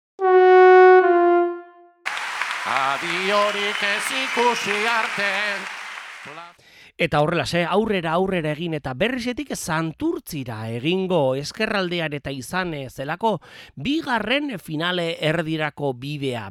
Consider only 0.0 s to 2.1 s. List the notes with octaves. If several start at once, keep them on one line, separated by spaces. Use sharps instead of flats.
F#4
F4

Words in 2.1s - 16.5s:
Adiorik ez ikusi arte, Eta horrela, ze, aurrera aurrera egin eta berrizetik santurtzira egingo eskerraldean eta izan zelako bigarren finale erdirako bidea.